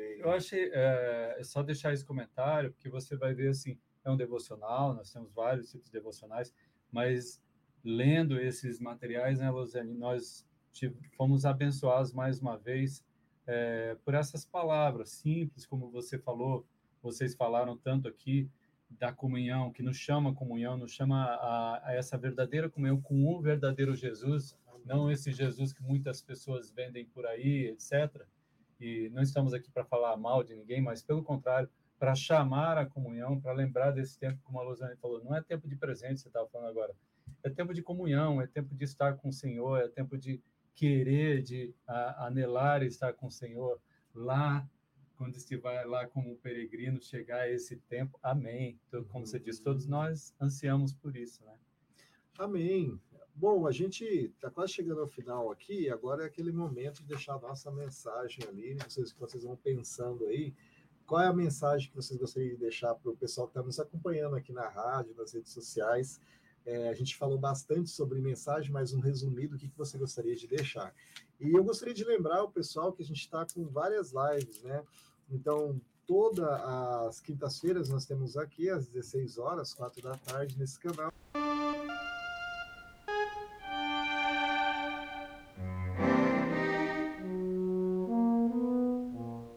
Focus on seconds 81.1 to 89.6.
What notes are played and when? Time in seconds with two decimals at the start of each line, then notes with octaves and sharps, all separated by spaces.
81.35 D4
81.89 F5
83.08 G#4
83.64 D4 G5
85.56 F#2
85.96 C3 E3 G3 A#3 C4 D4
86.49 D#4 G4
87.20 F#3
88.07 A#3
88.49 B3
89.12 A#2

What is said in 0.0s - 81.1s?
eu achei, é, é, só deixar esse comentário, porque você vai ver, assim, é um devocional, nós temos vários tipos de devocionais, mas lendo esses materiais, né, Luzane, nós fomos abençoados mais uma vez é, por essas palavras simples, como você falou, vocês falaram tanto aqui, da comunhão, que nos chama a comunhão, nos chama a, a, essa verdadeira comunhão com o verdadeiro Jesus, não esse Jesus que muitas pessoas vendem por aí, etc. E não estamos aqui para falar mal de ninguém, mas pelo contrário, para chamar a comunhão, para lembrar desse tempo, como a Luzane falou, não é tempo de presente, você estava falando agora, é tempo de comunhão, é tempo de estar com o Senhor, é tempo de querer, de a, anelar estar com o Senhor lá quando estiver lá como peregrino, chegar a esse tempo. Amém. Então, como você disse, todos nós ansiamos por isso, né? Amém. Bom, a gente está quase chegando ao final aqui, agora é aquele momento de deixar a nossa mensagem ali, vocês vocês vão pensando aí. Qual é a mensagem que vocês gostariam de deixar para o pessoal que está nos acompanhando aqui na rádio, nas redes sociais? É, a gente falou bastante sobre mensagem, mas um resumido, o que, que você gostaria de deixar? E eu gostaria de lembrar o pessoal que a gente está com várias lives, né? Então, todas as quintas-feiras nós temos aqui às 16 horas, 4 da tarde, nesse canal,